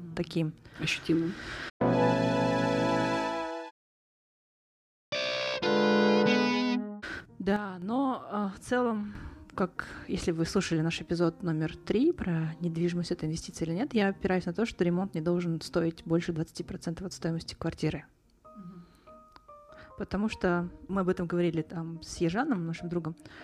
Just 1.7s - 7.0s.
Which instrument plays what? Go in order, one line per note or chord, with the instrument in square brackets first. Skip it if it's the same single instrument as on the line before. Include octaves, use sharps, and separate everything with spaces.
[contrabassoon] A1 [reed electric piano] B2 F3 B3 [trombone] E4 [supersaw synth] B4 G#5 A5
[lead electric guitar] C5 D5
[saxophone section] D3 B4 [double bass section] G#3 [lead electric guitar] F4
[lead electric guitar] B3